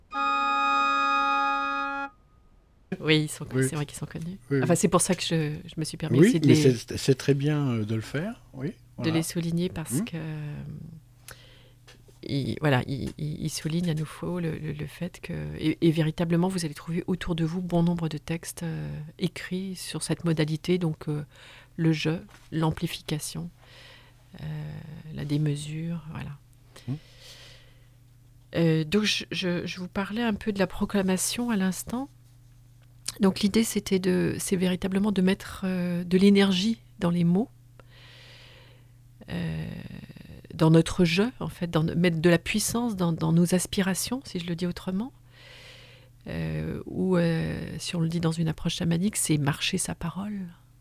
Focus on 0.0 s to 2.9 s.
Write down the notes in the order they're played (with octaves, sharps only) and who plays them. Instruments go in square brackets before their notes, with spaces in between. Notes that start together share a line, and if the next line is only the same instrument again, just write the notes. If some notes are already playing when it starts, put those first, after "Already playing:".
[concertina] C#4 G#5 [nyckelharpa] D#6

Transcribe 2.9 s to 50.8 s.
Oui, ils sont- Oui. c'est vrai qu'ils sont connus. Oui, Enfin, c'est pour ça que je, je me suis permis aussi de, mais les, c'est c'est très bien euh, de le faire. Oui. de les souligner parce Mhm. que il, voilà, il, souligne à nouveau le, le, fait que, et, véritablement, vous allez trouver autour de vous bon nombre de textes euh, écrits sur cette modalité, donc euh, le jeu, l'amplification, euh, la démesure, voilà. Mmh. donc, je, vous parlais un peu de la proclamation à l'instant. Donc, l'idée, c'était de, c'est véritablement de mettre de l'énergie dans les mots dans notre jeu, en fait, dans, mettre de la puissance dans, nos aspirations, si je le dis autrement. Euh, ou euh, si on le dit dans une approche chamanique, c'est marcher sa parole.